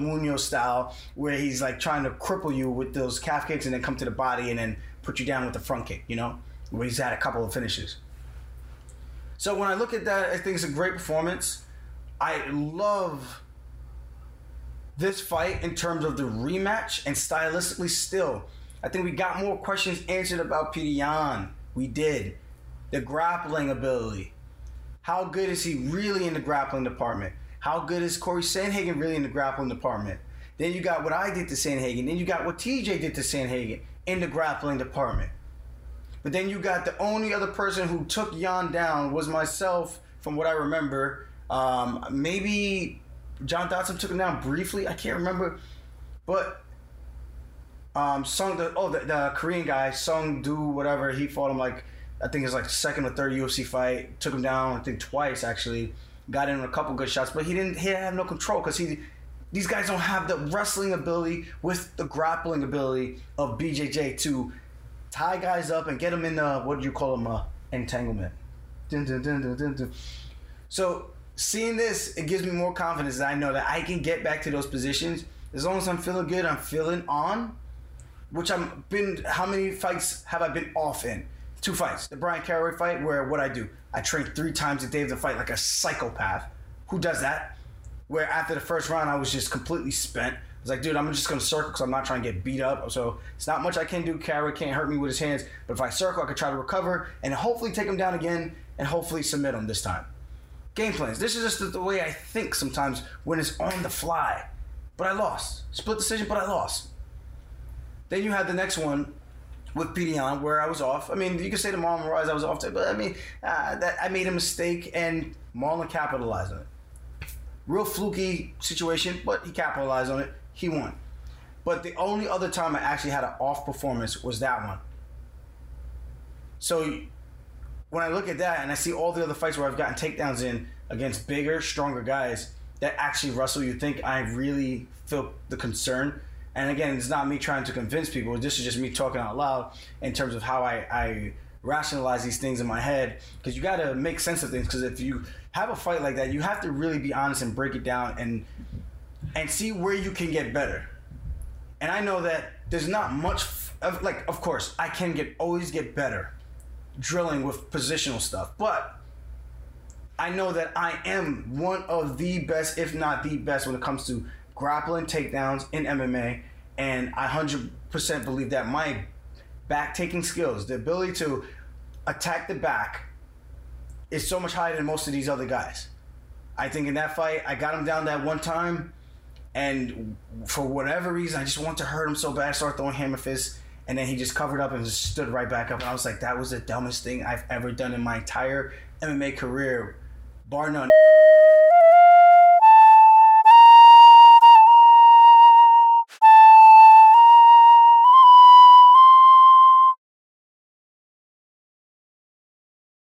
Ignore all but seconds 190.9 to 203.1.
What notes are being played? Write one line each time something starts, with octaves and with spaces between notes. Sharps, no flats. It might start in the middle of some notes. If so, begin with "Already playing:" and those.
Already playing: D#5
F5
E5
F5
A5
A5
A#5
A#5
A5
A#5
A5
A#5
B5
C6
B5
C6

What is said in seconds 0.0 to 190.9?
Munhoz style, where he's like trying to cripple you with those calf kicks and then come to the body and then put you down with the front kick. You know, where he's had a couple of finishes. So when I look at that, I think it's a great performance. I love this fight in terms of the rematch and stylistically still. I think we got more questions answered about Petr Yan. We did. The grappling ability. How good is he really in the grappling department? How good is Cory Sandhagen really in the grappling department? Then you got what I did to Sandhagen. Then you got what TJ did to Sandhagen in the grappling department. But then you got the only other person who took Yan down was myself, from what I remember. Um, maybe John Dodson took him down briefly. I can't remember, but um, Sung the oh the, the Korean guy Sung Do whatever he fought him like I think it's like second or third UFC fight. Took him down I think twice actually. Got in a couple good shots, but he didn't he didn't have no control because he these guys don't have the wrestling ability with the grappling ability of BJJ to tie guys up and get them in the what do you call them uh, entanglement. Dun, dun, dun, so seeing this, it gives me more confidence that I know that I can get back to those positions as long as I'm feeling good. I'm feeling on, which I'm been. How many fights have I been off in? Two fights. The Bryan Caraway fight, where what I do, I train three times a day of the fight like a psychopath. Who does that? Where after the first round, I was just completely spent. I was like, dude, I'm just gonna circle because I'm not trying to get beat up. So it's not much I can do. Caraway can't hurt me with his hands, but if I circle, I could try to recover and hopefully take him down again and hopefully submit him this time game plans. This is just the way I think sometimes when it's on the fly. But I lost. Split decision, but I lost. Then you had the next one with Yan where I was off. I mean, you could say to Marlon Moraes I was off, but I mean, uh, that I made a mistake and Marlon capitalized on it. real fluky situation, but he capitalized on it. He won. But the only other time I actually had an off performance was that one. So when I look at that and I see all the other fights where I've gotten takedowns in against bigger, stronger guys that actually wrestle, you think I really feel the concern. And again, it's not me trying to convince people. This is just me talking out loud in terms of how I, I rationalize these things in my head. Because you got to make sense of things. Because if you have a fight like that, you have to really be honest and break it down and and see where you can get better. And I know that there's not much of like, of course, I can get always get better drilling with positional stuff. But I know that I am one of the best, if not the best, when it comes to grappling takedowns in MMA. And I 100% believe that my back taking skills, the ability to attack the back, is so much higher than most of these other guys. I think in that fight, I got him down that one time. And for whatever reason, I just want to hurt him so bad. I started throwing hammer fists and then he just covered up and just stood right back up. And I was like, that was the dumbest thing I've ever done in my entire MMA career, bar none.